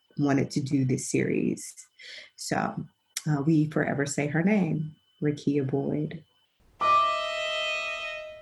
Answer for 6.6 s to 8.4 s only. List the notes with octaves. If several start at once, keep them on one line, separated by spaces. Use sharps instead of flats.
D#5 E5 D6